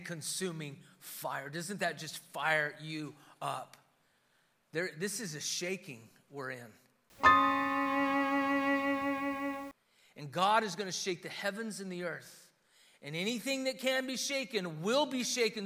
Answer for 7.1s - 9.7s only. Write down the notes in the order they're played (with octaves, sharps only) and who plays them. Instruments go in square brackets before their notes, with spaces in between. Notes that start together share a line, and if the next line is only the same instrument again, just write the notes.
[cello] C#4 [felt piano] C6 D#6 A6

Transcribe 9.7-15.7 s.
And God is going to shake the heavens and the earth. And anything that can be shaken will be shaken